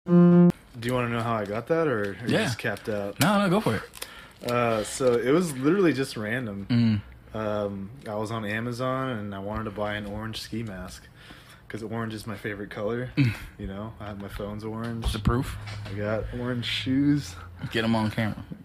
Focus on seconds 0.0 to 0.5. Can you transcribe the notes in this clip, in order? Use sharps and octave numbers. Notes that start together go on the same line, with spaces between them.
F3